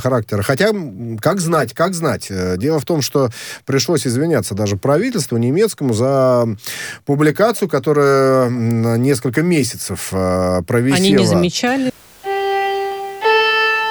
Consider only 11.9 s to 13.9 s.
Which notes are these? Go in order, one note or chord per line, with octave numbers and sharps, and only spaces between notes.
G4
A4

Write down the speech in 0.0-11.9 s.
характера. Хотя, как знать, как знать. Э, дело в том, что пришлось извиняться даже правительству немецкому за публикацию, которая несколько месяцев э, провисела. Они не замечали